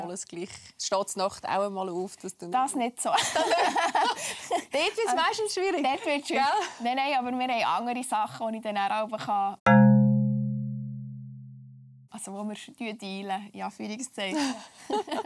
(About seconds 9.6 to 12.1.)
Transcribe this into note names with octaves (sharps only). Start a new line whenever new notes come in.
C3 G#3 F5 A#5 F#6 G#6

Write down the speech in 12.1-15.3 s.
also wo wir dealen, ja, Führungszeichen.